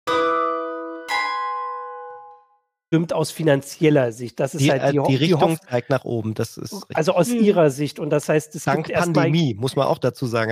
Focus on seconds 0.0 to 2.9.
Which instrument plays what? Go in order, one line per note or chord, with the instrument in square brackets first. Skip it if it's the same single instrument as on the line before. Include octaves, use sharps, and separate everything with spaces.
[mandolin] E4 D6 D#6 [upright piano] B4
[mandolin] G#5 B5 C6